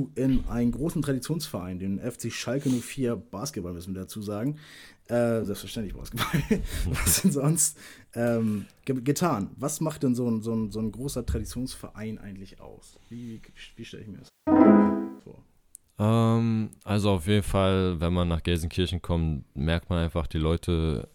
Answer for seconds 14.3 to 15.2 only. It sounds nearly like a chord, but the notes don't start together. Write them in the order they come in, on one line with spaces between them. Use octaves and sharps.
D#4 B3 C4 E4 G#3